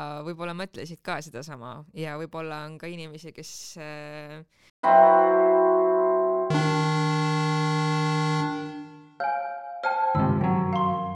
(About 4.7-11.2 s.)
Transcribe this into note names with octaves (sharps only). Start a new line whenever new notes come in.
F#3 C4 E4 B4
D#3 D4
C#5 F5 G#5
C5 D5 G5 A5 F6
C#2 G2 C3 D#3 E6
F#2 F#3
F5 C6